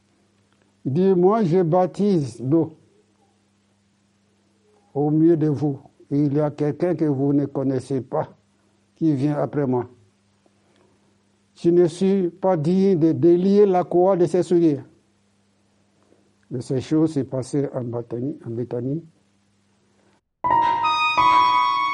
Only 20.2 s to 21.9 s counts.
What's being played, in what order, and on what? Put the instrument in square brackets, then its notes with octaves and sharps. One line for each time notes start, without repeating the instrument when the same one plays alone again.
[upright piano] B5
A#5
[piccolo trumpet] D#6
[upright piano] B5 [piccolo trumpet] C#6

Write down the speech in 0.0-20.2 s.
Il dit, moi je baptise d'eau au milieu de vous. il y a quelqu'un que vous ne connaissez pas qui vient après moi. Je ne suis pas digne de délier la croix de ses souliers. Mais ces choses s'est passées en Bethanie, en